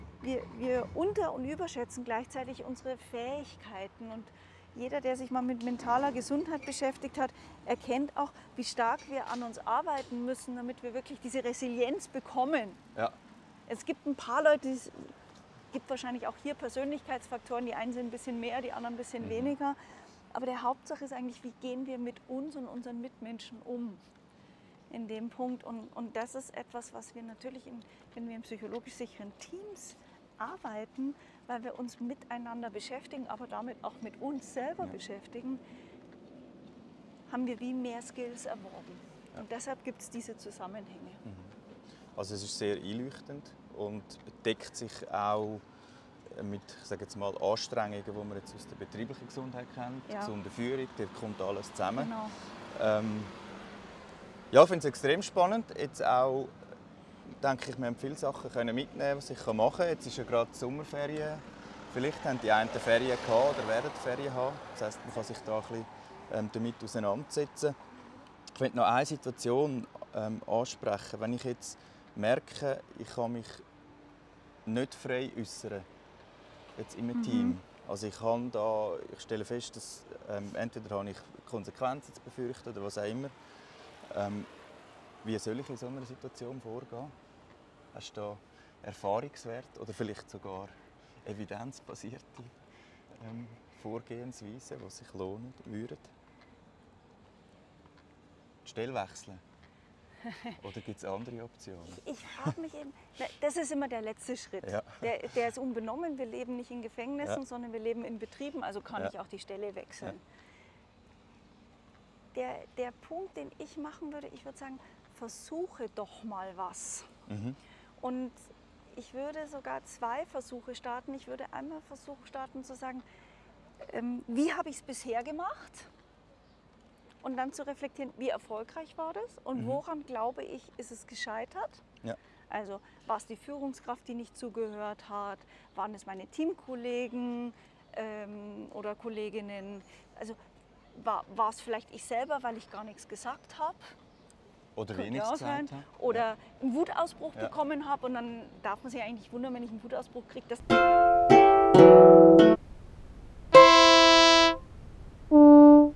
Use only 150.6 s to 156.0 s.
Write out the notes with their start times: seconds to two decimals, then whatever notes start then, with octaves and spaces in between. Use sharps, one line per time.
150.70 F4 A4 C5 F5
151.30 E4 G4 A4 C#5
151.74 E3 F#3
152.39 A3 F#4
153.55 E4 C5
155.32 D4